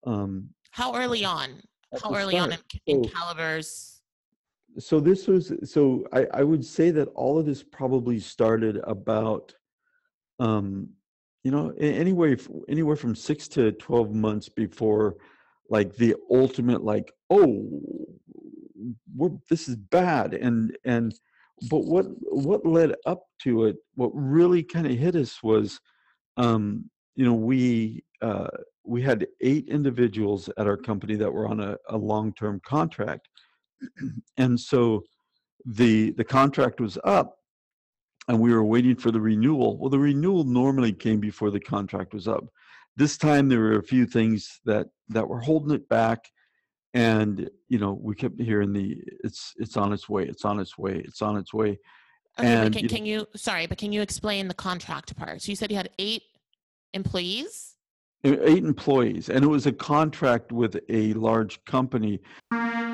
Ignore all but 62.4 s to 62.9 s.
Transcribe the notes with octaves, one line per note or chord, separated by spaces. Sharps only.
A#3